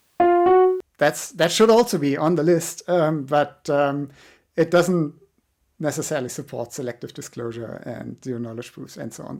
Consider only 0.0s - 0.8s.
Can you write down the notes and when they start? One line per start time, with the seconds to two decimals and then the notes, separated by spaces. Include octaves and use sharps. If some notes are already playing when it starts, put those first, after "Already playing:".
0.20 F4
0.46 F#4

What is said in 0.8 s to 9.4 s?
That's that should also be on the list, um, but um, it doesn't necessarily support selective disclosure and zero knowledge proofs and so on.